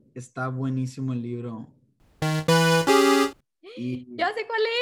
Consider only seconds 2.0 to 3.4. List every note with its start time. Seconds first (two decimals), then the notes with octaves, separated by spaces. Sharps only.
2.22 D#3
2.48 E3 B4 B5
2.87 C#4 G4 G#4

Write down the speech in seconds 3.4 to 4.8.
Y ya sé cuál